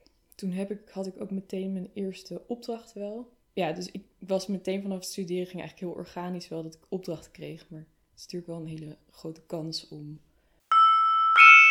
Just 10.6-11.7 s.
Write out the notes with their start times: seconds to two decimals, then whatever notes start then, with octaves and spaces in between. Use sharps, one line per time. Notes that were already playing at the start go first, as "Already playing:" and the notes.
10.72 E6
11.36 E6 F6 C#7 D#7 E7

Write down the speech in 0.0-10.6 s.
toen heb ik, had ik ook meteen mijn eerste opdracht wel. Ja, dus ik was meteen vanaf het studeren ging eigenlijk heel organisch wel dat ik opdrachten kreeg. Maar het is natuurlijk wel een hele grote kans om